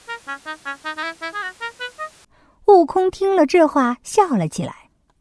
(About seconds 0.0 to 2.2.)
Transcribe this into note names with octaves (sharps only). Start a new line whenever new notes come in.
A#4
C#4
D#4
C#4
D#4
D#4
E4
E4
G#4
F#4
A#4
B4
D#5